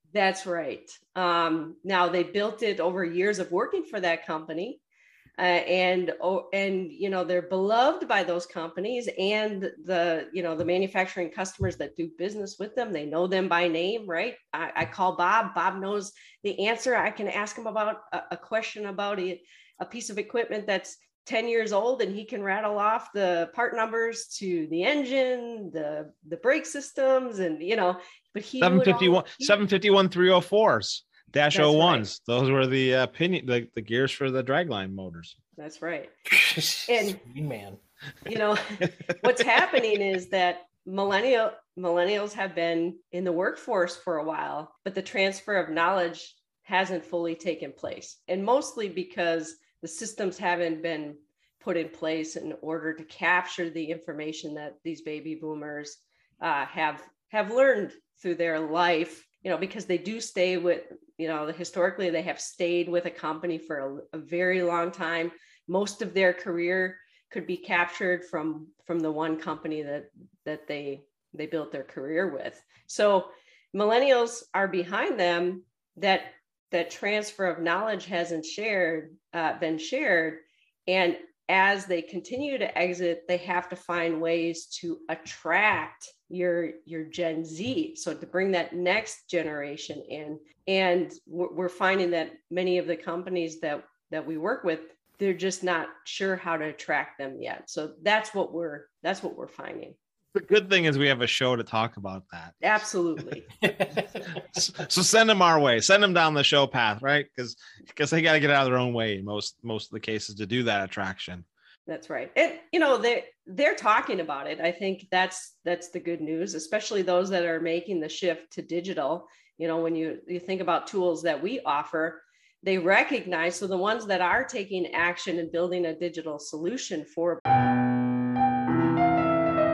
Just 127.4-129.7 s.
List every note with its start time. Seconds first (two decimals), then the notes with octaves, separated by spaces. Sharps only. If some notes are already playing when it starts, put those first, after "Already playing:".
127.45 B2 G5
127.60 G5
128.36 G5
128.67 C3 E3
128.97 F5
129.08 F5
129.17 E5
129.46 E5
129.58 D#5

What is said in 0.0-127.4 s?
That's right. Um, now they built it over years of working for that company, uh, and oh, and you know they're beloved by those companies and the you know the manufacturing customers that do business with them. They know them by name, right? I, I call Bob. Bob knows the answer. I can ask him about a, a question about a, a piece of equipment that's 10 years old and he can rattle off the part numbers to the engine the the brake systems and you know but he 751 751 304s dash 01s right. those were the uh, pinion the, the gears for the dragline motors. That's right. And man. you know what's happening is that millennial millennials have been in the workforce for a while but the transfer of knowledge hasn't fully taken place. And mostly because the systems haven't been put in place in order to capture the information that these baby boomers uh, have have learned through their life you know because they do stay with you know historically they have stayed with a company for a, a very long time. Most of their career could be captured from from the one company that that they they built their career with. So millennials are behind them that that transfer of knowledge hasn't shared uh, been shared. And as they continue to exit they have to find ways to attract your your gen z. So to bring that next generation in. And we're finding that many of the companies that that we work with they're just not sure how to attract them yet. So that's what we're that's what we're finding the good thing is we have a show to talk about that. Absolutely. so send them our way. Send them down the show path, right? Because because they got to get out of their own way in most most of the cases to do that attraction. That's right. And you know they they're talking about it. I think that's that's the good news, especially those that are making the shift to digital. You know, when you you think about tools that we offer, they recognize so the ones that are taking action and building a digital solution for